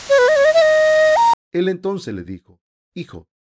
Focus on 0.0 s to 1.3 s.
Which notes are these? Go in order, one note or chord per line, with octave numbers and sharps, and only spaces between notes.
C#5
B4
D#5
C#5
D#5
E5
D#5
A#5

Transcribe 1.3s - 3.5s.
Él entonces le dijo, Hijo,